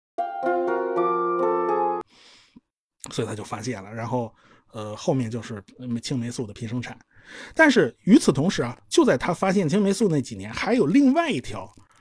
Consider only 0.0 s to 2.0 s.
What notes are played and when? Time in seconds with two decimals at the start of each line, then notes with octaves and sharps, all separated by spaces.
0.18 F5 G5
0.43 C4 F4
0.67 F#4 A#4
0.96 F3 D6
1.39 C4 A4
1.68 G#4